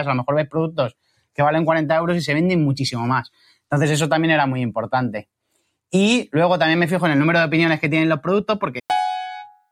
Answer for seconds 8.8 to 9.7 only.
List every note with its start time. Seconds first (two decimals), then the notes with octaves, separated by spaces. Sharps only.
8.90 F#5 G#5